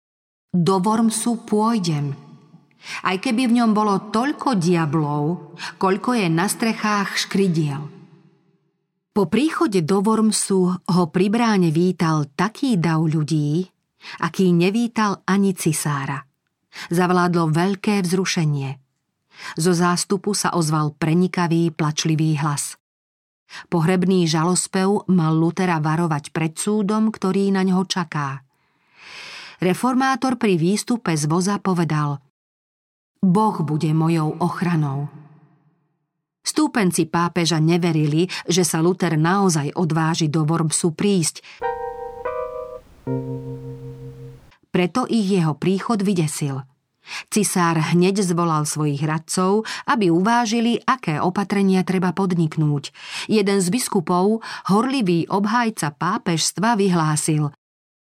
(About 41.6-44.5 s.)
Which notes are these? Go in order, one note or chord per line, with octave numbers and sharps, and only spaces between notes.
A#4 B4 G5 A#5
B4 C5 D#5 D6
C3 A#4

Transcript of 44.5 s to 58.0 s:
preto ich jeho príchod vydesil. Cisár hneď zvolal svojich radcov, aby uvážili, aké opatrenia treba podniknúť. Jeden z biskupov, horlivý obhajca pápežstva, vyhlásil